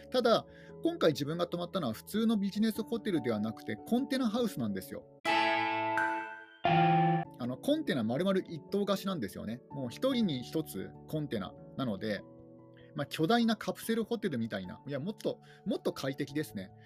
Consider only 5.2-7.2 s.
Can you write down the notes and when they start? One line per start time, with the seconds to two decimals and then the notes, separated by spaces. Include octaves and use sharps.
5.25 E4 A4 E5 G#5
5.97 F#6 G6
6.65 E3 F4 F5 G5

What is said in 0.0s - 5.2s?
ただ、今回自分が泊まったのは普通のビジネスホテルではなくてコンテナハウスなんですよ。